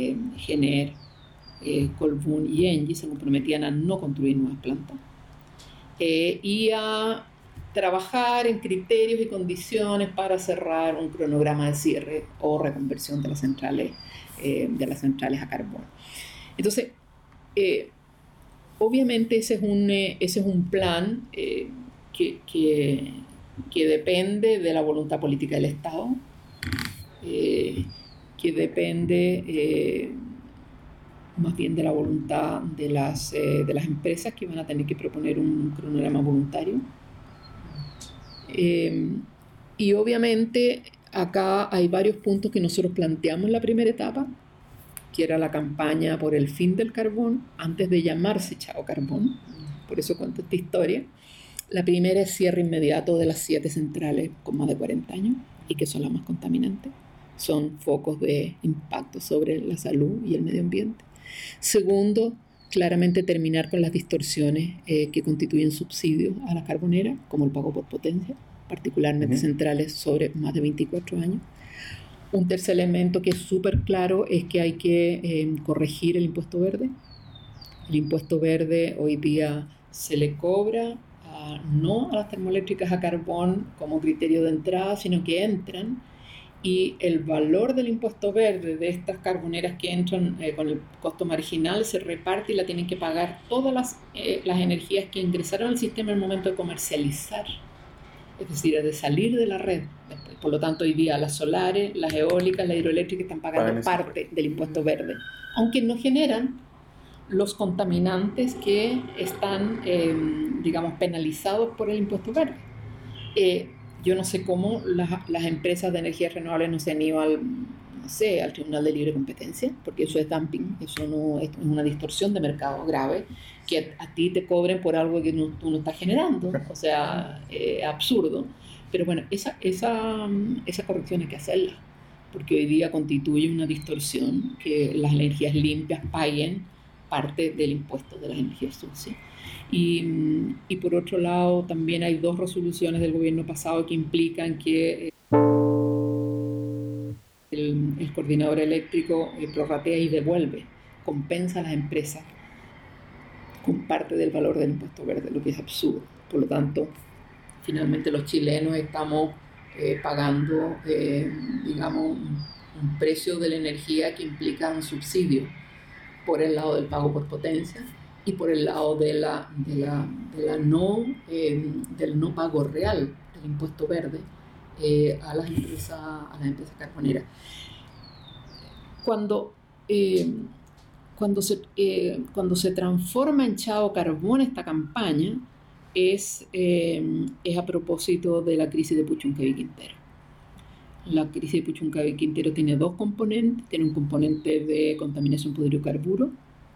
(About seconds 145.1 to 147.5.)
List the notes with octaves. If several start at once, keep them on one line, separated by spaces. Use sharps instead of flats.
A#2 D4 A4 C5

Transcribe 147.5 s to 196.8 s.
el, coordinador eléctrico eh, prorratea y devuelve, compensa a las empresas con parte del valor del impuesto verde, lo que es absurdo. Por lo tanto, finalmente los chilenos estamos eh, pagando, eh, digamos, un, un precio de la energía que implica un subsidio por el lado del pago por potencia y por el lado de la, de la, de la no, eh, del no pago real del impuesto verde eh, a, las empresas, a las empresas carboneras. Cuando, eh, cuando, se, cuando se transforma en chavo carbón esta campaña, es, es a propósito de la crisis de Puchuncaví Quintero. La crisis de Puchuncaví Quintero tiene dos componentes, tiene un componente de contaminación por hidrocarburo